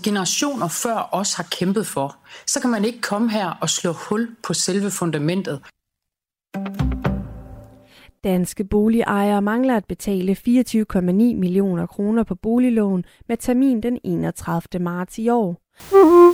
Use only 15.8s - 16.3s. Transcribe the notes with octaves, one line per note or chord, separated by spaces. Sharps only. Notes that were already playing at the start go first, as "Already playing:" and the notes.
G4
D#4
F4